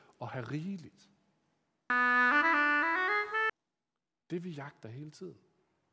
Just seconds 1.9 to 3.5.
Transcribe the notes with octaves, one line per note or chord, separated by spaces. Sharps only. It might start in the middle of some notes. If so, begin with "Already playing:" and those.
Already playing: B3
D4
E4
D4
E4
F#4
G#4
A4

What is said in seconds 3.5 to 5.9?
Det vi jagter hele tiden.